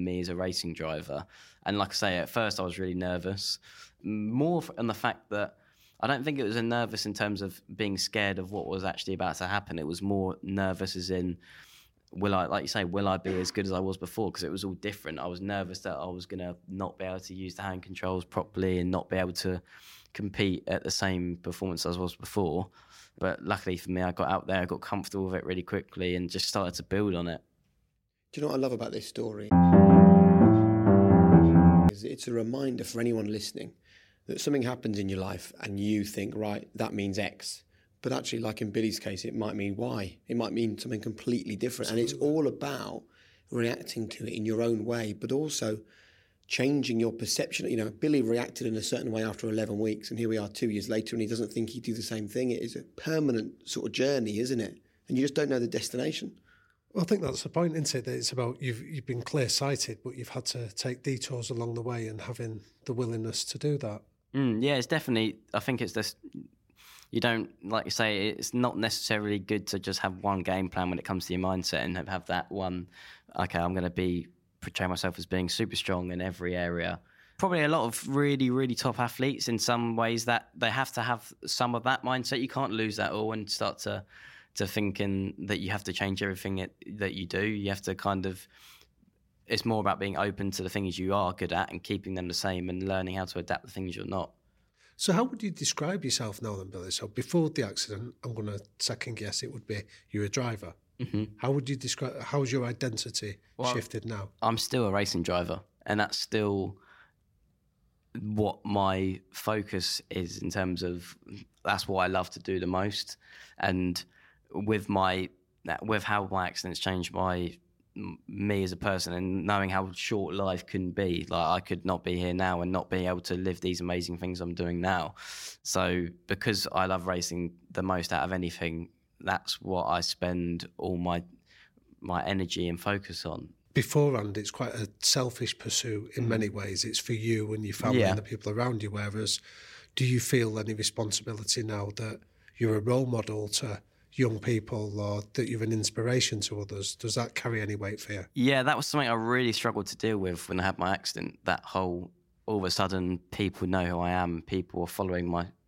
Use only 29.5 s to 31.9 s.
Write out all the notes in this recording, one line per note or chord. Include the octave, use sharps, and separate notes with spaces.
F2
G2
F2
G2
A2
G2
F2
E2
F2